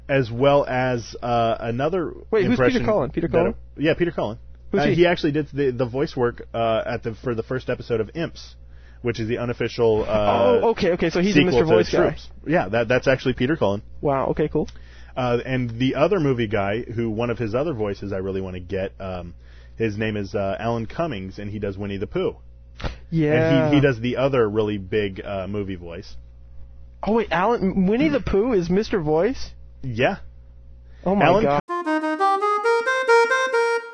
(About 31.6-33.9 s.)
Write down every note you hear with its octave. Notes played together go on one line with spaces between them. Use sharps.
F4
D#4
D#4
G4
G#4
A#4
C5
A#4
C5
A#4